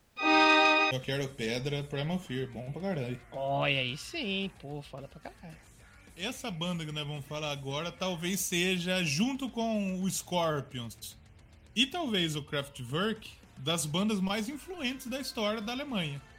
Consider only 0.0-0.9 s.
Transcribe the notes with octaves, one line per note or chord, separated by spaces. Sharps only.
D#4 G4 D#6